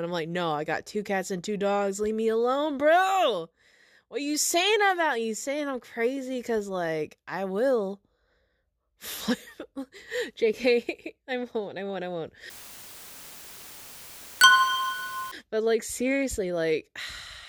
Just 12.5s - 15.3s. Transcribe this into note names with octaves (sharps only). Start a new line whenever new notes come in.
C6 F#6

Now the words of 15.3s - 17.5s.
But like seriously, like